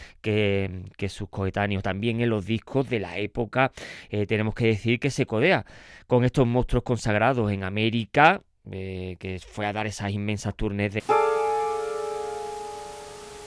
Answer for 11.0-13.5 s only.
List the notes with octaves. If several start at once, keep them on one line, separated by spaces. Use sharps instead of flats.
G#4 A4 D5 F5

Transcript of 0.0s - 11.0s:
que, que, sus coetáneos. También en los discos de la época tenemos que decir que se codea con estos monstruos consagrados en América, eh, que fue a dar esas inmensas tournées de